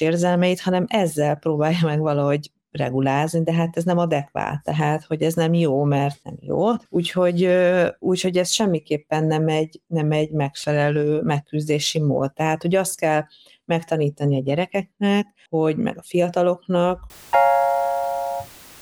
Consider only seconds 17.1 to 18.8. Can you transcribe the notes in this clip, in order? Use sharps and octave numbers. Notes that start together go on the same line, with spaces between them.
C#5 F5 G#5 A#5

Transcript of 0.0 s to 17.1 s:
érzelmeit, hanem ezzel próbálja meg valahogy regulázni, de hát ez nem adekvát, tehát hogy ez nem jó, mert nem jó. Úgyhogy, úgyhogy ez semmiképpen nem egy, nem egy megfelelő megküzdési mód. Tehát, hogy azt kell megtanítani a gyerekeknek, hogy meg a fiataloknak,